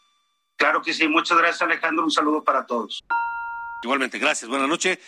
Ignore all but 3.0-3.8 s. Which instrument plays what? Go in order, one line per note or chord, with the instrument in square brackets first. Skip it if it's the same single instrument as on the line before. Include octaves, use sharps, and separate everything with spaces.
[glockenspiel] A#5 F6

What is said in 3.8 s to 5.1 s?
Igualmente, gracias, buenas noches.